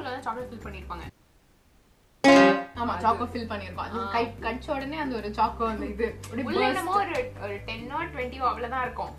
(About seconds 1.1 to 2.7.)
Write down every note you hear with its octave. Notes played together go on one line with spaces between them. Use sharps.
F3 G3 C#4 F4